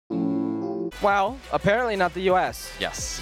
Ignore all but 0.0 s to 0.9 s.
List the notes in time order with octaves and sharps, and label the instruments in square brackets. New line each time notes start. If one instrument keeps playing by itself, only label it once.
[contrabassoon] A2 [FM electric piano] F3 C#4 F4
[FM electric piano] F4 G4